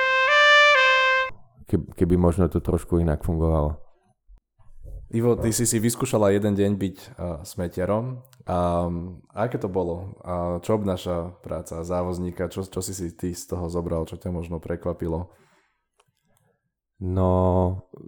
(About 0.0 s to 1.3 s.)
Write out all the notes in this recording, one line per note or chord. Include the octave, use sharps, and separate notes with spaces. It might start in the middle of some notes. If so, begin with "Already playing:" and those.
Already playing: C5
D5
C5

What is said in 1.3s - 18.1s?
keby, keby možno to trošku inak fungovalo. Ivo, ty si si vyskúšala jeden deň byť uh, smetiarom. Um, a aké to bolo? A čo obnáša práca závozníka? Čo, čo si si ty z toho zobral? Čo ťa možno prekvapilo? No,